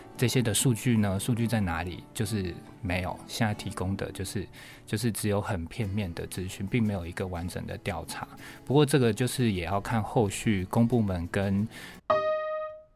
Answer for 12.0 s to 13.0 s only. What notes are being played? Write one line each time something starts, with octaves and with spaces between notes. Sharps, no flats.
D#5